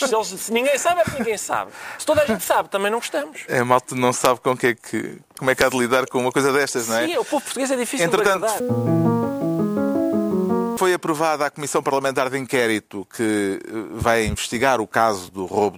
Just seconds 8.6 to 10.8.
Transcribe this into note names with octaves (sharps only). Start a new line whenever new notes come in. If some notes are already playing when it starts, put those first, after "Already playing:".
Already playing: B3
A#2
E3
A#3
C#4
E3
G#3
C#4
E4
G#3
F#3
A#3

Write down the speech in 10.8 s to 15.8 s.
foi aprovada a Comissão Parlamentar de Inquérito que eh, vai investigar o caso do roubo